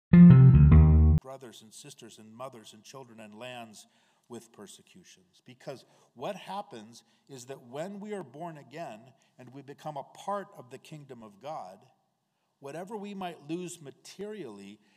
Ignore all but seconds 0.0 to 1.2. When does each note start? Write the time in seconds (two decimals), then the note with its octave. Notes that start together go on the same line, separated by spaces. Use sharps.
0.13 F3
0.30 C3
0.54 D2
0.71 D#2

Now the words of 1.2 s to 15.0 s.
brothers and sisters and mothers and children and lands with persecutions. Because what happens is that when we are born again and we become a part of the kingdom of God, whatever we might lose materially